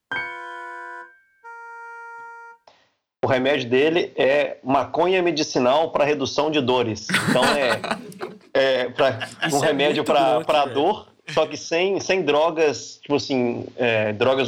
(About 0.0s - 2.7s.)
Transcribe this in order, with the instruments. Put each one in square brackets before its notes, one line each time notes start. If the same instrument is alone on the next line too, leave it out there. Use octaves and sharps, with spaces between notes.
[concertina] F4 B4 [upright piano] G6 C#7
[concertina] A#4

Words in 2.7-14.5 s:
O remédio dele é maconha medicinal para redução de dores. Então é, é pra, um é remédio para para dor, só que sem, sem drogas, tipo assim, é, drogas